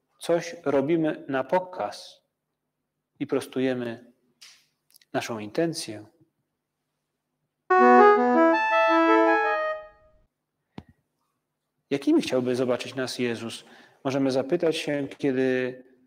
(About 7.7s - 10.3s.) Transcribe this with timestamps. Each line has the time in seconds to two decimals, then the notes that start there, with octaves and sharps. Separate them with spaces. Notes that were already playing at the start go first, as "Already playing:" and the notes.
Already playing: F#4
7.80 B3
7.98 G#4
8.17 B3
8.35 E4
8.53 A5
8.72 E5
8.90 E4
9.08 A4
9.26 G#5
9.44 D#5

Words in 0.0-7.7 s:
coś robimy na pokaz, i prostujemy naszą intencję.